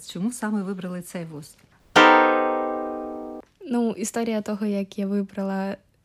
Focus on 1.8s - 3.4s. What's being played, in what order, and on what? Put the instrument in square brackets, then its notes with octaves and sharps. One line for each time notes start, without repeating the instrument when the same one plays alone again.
[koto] B3 D#4 G4 A4 A#4 C5